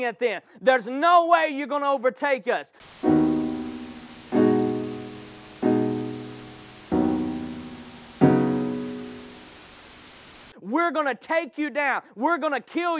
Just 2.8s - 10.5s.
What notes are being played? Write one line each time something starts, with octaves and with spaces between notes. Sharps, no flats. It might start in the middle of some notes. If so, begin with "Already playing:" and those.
D#2 D#3 B3 D#4 F#4
B2 G#3 D#4 F#4
B2 G#3 D#4
D#2 D#3 F#3 B3
C#3 F#3 B3 D#4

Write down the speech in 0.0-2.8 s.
at them. There's no way you're going to overtake us.